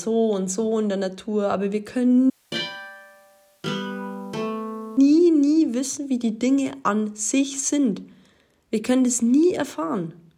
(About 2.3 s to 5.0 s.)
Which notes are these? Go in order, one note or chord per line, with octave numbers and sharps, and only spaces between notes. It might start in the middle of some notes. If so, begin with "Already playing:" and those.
D5 G5 B5
G3 B3 B4
A3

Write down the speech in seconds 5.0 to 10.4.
nie, nie wissen, wie die Dinge an sich sind. Wir können das nie erfahren.